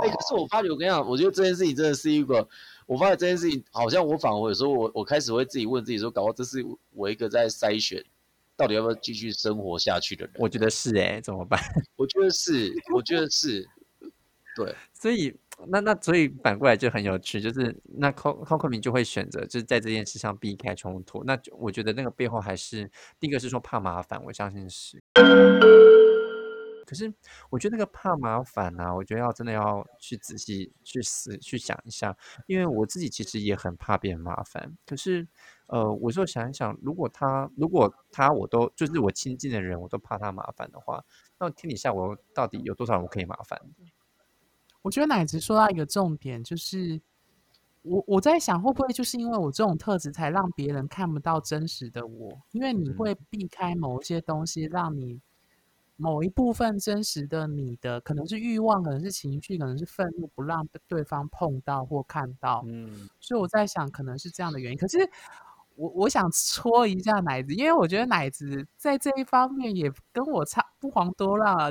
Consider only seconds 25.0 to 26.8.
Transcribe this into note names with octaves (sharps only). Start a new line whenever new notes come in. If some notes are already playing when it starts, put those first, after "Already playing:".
G3 A#3 C#4 B4
A4